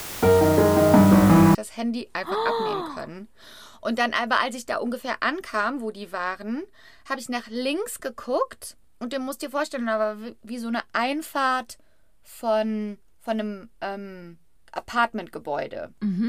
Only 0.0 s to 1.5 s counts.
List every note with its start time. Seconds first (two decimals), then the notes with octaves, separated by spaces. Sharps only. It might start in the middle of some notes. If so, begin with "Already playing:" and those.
0.23 F#2 A#4
0.41 D#3
0.58 G#3
0.76 D#3
0.94 G2
1.12 G#1
1.30 E3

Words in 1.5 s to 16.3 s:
das Handy einfach abnehmen können. Und dann aber, als ich da ungefähr ankam, wo die waren, habe ich nach links geguckt und du musst dir vorstellen, aber wie, wie so eine Einfahrt von, von einem ähm, Apartmentgebäude.